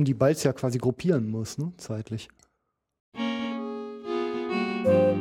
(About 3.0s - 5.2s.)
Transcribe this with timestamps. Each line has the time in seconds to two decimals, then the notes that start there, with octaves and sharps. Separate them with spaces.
3.15 A#3 C#4 A#4
3.55 G#4
4.05 B3 F4 G#4
4.50 G3 A#3 F#4
4.85 G2 F3 G4 C5